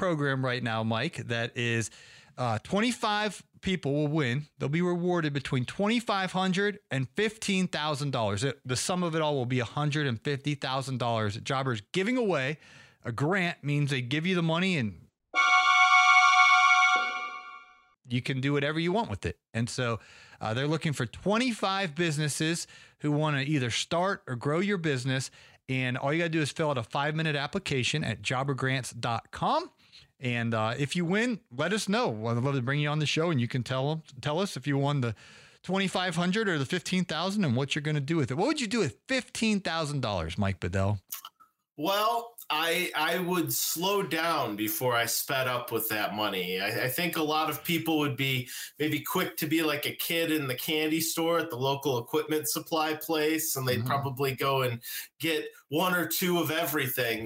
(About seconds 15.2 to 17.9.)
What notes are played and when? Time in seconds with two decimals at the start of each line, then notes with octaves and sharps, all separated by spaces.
15.35 F#5 C#6 D6 F6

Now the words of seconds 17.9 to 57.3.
you can do whatever you want with it. And so uh, they're looking for 25 businesses who want to either start or grow your business. And all you got to do is fill out a five minute application at jobbergrants.com. And uh, if you win, let us know. I'd love to bring you on the show and you can tell tell us if you won the 2500 or the 15,000 and what you're going to do with it. What would you do with $15,000, Mike Bedell? Well, I I would slow down before I sped up with that money. I, I, think a lot of people would be maybe quick to be like a kid in the candy store at the local equipment supply place, and they'd mm-hmm. probably go and get one or two of everything.